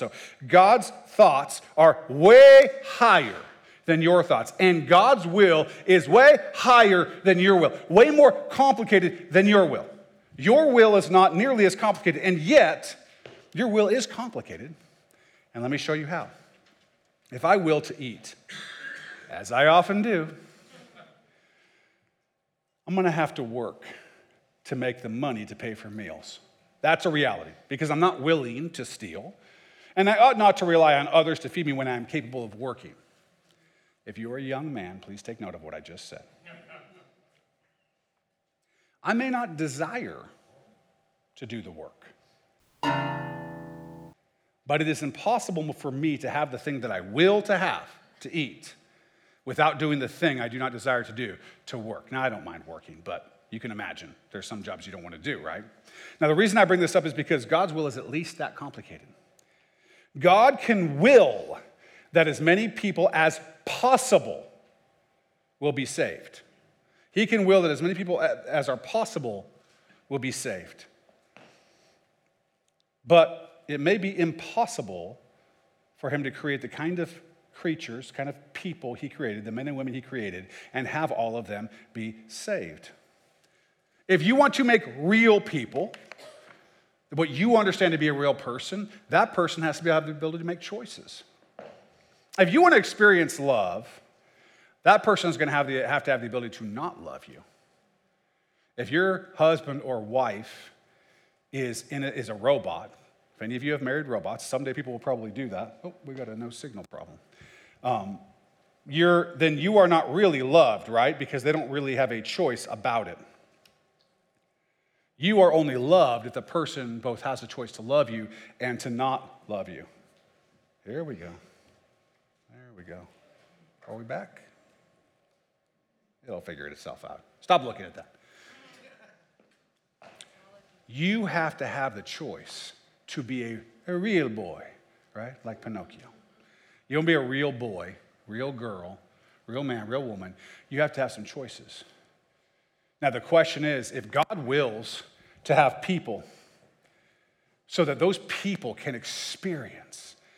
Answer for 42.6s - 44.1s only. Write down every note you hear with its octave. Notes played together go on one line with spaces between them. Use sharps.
E2 C#3 D4 A#5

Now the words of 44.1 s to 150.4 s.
but it is impossible for me to have the thing that I will to have, to eat, without doing the thing I do not desire to do, to work. Now, I don't mind working, but you can imagine there's some jobs you don't want to do, right? Now, the reason I bring this up is because God's will is at least that complicated. God can will that as many people as possible will be saved. He can will that as many people as are possible will be saved. But it may be impossible for him to create the kind of creatures, kind of people he created, the men and women he created, and have all of them be saved. If you want to make real people, what you understand to be a real person, that person has to have the ability to make choices. If you want to experience love, that person is going to have, the, have to have the ability to not love you. If your husband or wife is, in a, is a robot, if any of you have married robots, someday people will probably do that. Oh, we got a no signal problem. Um, you're, then you are not really loved, right? Because they don't really have a choice about it. You are only loved if the person both has a choice to love you and to not love you. Here we go. There we go. Are we back? It'll figure itself out. Stop looking at that. You have to have the choice to be a, a real boy, right? Like Pinocchio. You don't be a real boy, real girl, real man, real woman. You have to have some choices. Now, the question is if God wills to have people so that those people can experience